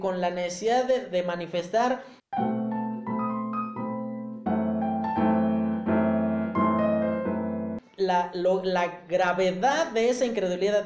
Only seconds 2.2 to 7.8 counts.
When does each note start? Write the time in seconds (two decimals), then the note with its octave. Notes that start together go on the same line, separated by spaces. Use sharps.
2.33 G5
2.37 B2 A3 C4 F#5
2.71 A5
3.07 B2 A3 C4 B5
3.19 D#6
3.30 C6
3.53 D#6
3.76 B2 A3 C4 B5
4.46 F#2 E3 A3 C4 F#5
4.82 G5
5.04 A5
5.16 F#2 E3 A3 C4 G5
5.86 F#2 E3 A3 C4
6.55 F#2 E3 A3 C4 C6
6.79 D#5
7.02 C5
7.25 F#2 E3 A3 C4 B4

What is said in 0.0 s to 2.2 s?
con la necesidad de, manifestar